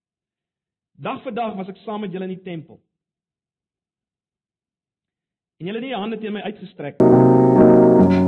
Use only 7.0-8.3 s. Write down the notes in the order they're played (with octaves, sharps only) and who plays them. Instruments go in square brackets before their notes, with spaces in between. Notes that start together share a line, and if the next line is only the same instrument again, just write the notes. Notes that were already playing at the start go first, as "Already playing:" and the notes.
Already playing: [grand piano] C3 F#3 A#3 D#4
C3
F#3 A#3 D#4
F#2